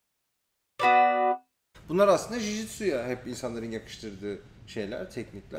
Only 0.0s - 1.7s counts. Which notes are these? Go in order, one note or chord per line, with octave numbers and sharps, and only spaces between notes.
B3 F#4 B4 D5